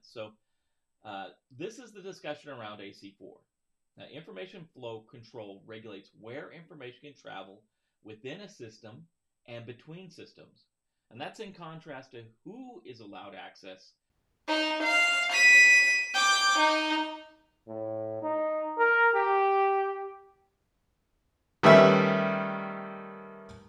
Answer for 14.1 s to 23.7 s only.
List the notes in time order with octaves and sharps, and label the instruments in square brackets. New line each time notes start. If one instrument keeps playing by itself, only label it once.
[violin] D#4
F5
B6 D#7
G5 D6
D#4
[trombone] A2
D#4
A#4
G4
[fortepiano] D#3 G3 A3 B3 C#4 E5